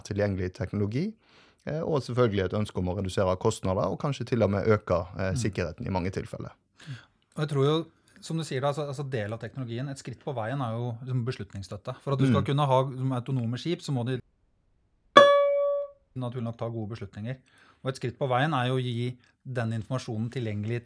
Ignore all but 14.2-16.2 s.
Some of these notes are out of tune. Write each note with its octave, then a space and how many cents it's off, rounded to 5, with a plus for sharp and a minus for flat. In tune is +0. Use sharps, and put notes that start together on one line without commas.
C#5 +45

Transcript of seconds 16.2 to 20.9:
naturlig nok ta gode beslutninger. Og et skritt på veien er jo å gi den informasjonen tilgjengelig